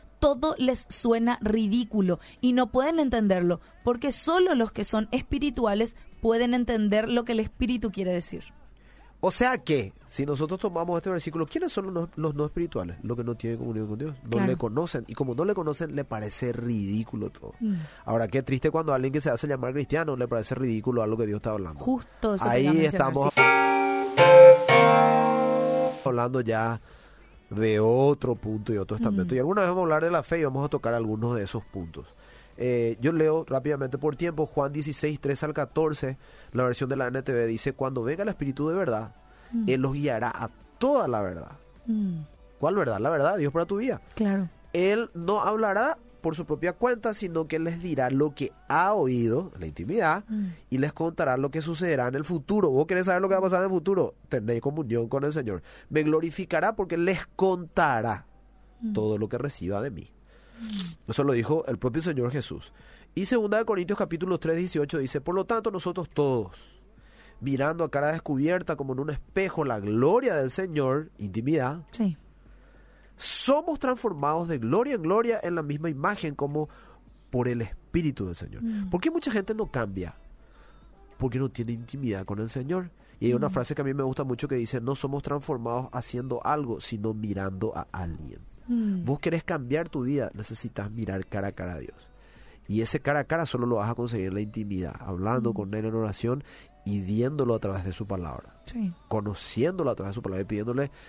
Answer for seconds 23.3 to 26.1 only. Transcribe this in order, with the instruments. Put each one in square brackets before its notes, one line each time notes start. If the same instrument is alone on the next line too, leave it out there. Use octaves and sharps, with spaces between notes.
[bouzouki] C#4 G4 A#4
D3 F3 C5
D#3 A#3 C4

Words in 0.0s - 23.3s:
Todo les suena ridículo y no pueden entenderlo, porque solo los que son espirituales pueden entender lo que el Espíritu quiere decir. O sea que, si nosotros tomamos este versículo, ¿quiénes son los no, los no espirituales? Los que no tienen comunión con Dios. No Claro. le conocen. Y como no le conocen, le parece ridículo todo. Mm. Ahora, qué triste cuando a alguien que se hace llamar cristiano le parece ridículo algo que Dios está hablando. Justo eso Ahí a estamos sí.